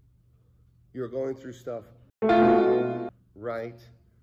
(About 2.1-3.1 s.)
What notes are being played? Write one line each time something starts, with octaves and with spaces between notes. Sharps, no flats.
A3
F4
B2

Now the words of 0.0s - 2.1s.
You're going through stuff